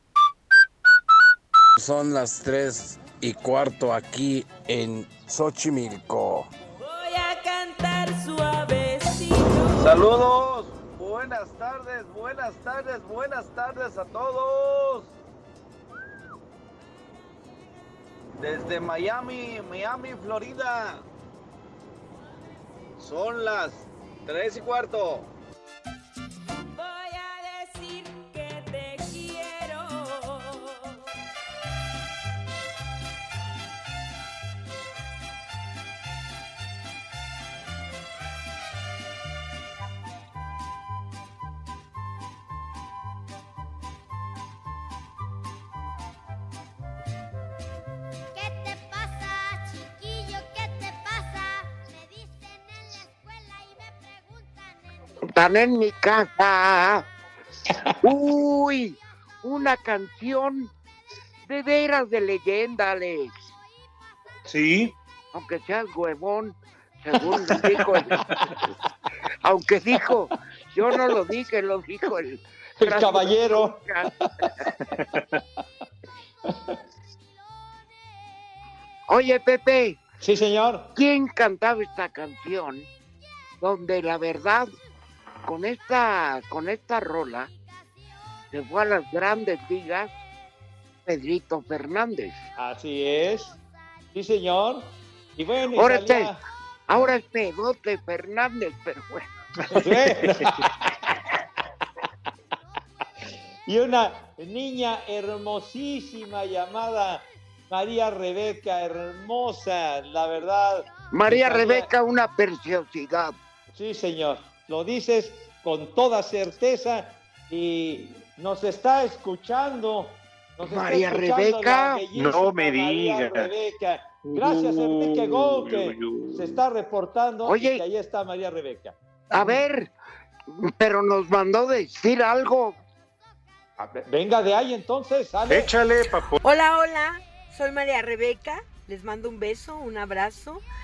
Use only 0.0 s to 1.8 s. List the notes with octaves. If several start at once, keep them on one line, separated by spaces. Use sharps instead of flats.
D6
G6
F#6
E6
F#6
E6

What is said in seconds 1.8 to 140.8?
Son las 3 y cuarto aquí en Xochimilco. Voy a cantar suavecito. Saludos, buenas tardes, buenas tardes, buenas tardes a todos. Desde Miami, Miami, Florida. Son las tres y cuarto. Están en mi casa. Uy, una canción de veras de leyenda, Alex. Sí. Aunque seas huevón, según dijo el... Aunque dijo, yo no lo dije, lo dijo el... El caballero. Oye, Pepe. Sí, señor. ¿Quién cantaba esta canción? Donde la verdad, con esta, con esta rola, se fue a las grandes ligas Pedrito Fernández. Así es. Sí, señor. Y bueno, Ahora, salía- este- ahora es Pedote Fernández, pero bueno. y una niña hermosísima llamada María Rebeca, hermosa, la verdad. María Rebeca, una preciosidad. Sí, señor. Lo dices con toda certeza y nos está escuchando. nos está María escuchando Rebeca. No me María diga. Rebeca. Gracias, Enrique Go, que se está reportando Oye. y que ahí está María Rebeca. A ver, pero nos mandó decir algo. Venga de ahí entonces, sale. Échale, papo. Hola, hola, soy María Rebeca, les mando un beso, un abrazo.